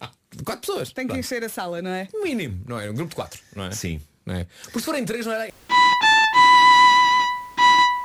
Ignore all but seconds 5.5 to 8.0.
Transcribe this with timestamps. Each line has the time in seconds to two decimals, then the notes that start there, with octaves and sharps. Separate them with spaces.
5.72 B5
6.03 A5
6.35 B5
7.59 B5